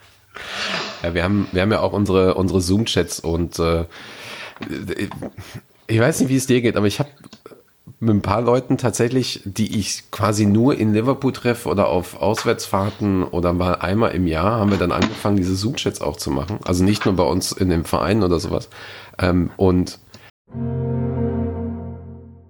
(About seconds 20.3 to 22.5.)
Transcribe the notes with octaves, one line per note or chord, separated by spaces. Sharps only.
F2 C3 A#3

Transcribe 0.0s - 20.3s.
ja, wir haben, wir haben ja auch unsere, unsere Zoom-Chats und äh, ich weiß nicht, wie es dir geht, aber ich habe mit ein paar Leuten tatsächlich, die ich quasi nur in Liverpool treffe oder auf Auswärtsfahrten oder mal einmal im Jahr, haben wir dann angefangen, diese Zoom-Chats auch zu machen. Also nicht nur bei uns in dem Verein oder sowas. Ähm, und